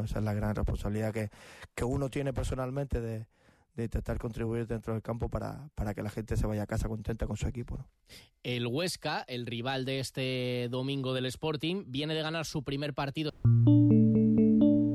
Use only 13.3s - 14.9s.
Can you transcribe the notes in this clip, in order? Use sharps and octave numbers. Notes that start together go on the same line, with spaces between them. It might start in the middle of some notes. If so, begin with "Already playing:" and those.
A#2
D4
A3
A3
A3
D4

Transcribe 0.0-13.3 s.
Esa es la gran responsabilidad que, que uno tiene personalmente de, de intentar contribuir dentro del campo para, para que la gente se vaya a casa contenta con su equipo. El Huesca, el rival de este domingo del Sporting, viene de ganar su primer partido